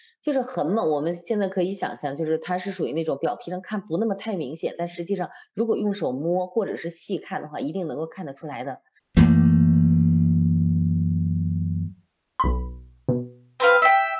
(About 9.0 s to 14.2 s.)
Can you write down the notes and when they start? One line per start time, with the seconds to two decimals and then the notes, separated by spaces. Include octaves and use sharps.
9.17 F#2 E3 A3 A#3
12.40 B1 B5
13.09 B2
13.60 C4 B4 F5
13.82 E5 G5